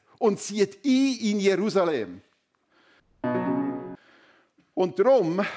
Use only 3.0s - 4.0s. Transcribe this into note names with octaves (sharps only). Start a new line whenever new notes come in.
B2
F#3
C#3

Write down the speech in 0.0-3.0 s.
und zieht ein in Jerusalem.